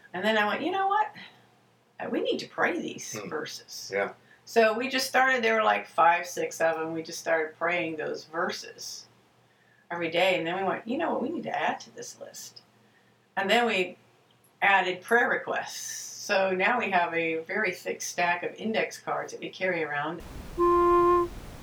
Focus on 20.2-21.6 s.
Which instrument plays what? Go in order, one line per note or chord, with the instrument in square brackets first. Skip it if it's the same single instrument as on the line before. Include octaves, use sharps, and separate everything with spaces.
[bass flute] F4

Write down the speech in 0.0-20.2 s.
And then I went, you know what? Uh, We need to pray these Hmm. verses. Yeah. So we just started. There were like five, six of them. We just started praying those verses every day, and then we went, you know what? We need to add to this list. And then we added prayer requests. So now we have a very thick stack of index cards that we carry around,